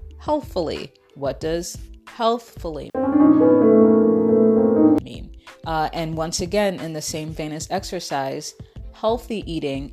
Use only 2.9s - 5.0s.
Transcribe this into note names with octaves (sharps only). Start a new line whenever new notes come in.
C4
C#4
D4
F3 C#4 D#4
A#2
B3 C#4
A3 B3
A#3
A#2 F3 A#3
A#3
A3 B3
A#3 C4
D#4
A2 C4 D4